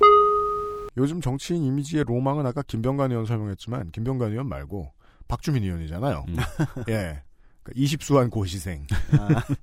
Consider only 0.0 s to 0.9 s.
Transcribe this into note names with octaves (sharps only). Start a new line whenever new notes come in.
G#4 D#6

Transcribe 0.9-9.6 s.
요즘 정치인 이미지의 로망은 아까 김병관 의원 설명했지만 김병관 의원 말고 박주민 의원이잖아요. 음. 예. 그 20수한 고시생. 아,